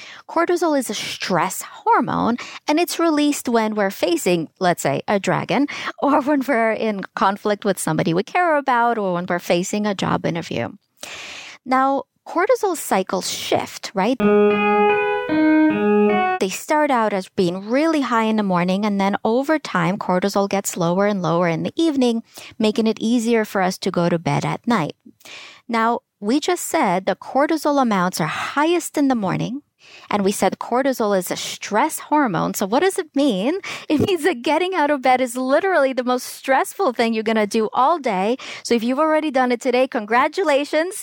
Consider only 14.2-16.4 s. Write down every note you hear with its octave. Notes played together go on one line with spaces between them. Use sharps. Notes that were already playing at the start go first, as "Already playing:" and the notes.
Already playing: G#3
G#4
B4
D#4
G#3
F#4